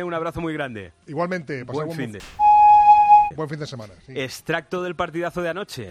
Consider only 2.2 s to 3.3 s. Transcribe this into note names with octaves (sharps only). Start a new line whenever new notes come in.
G#5